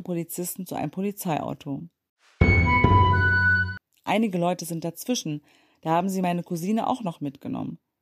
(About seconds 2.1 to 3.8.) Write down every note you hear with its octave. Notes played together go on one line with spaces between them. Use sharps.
E2 G2 B3 C#7
B5
F#2 B5
F#6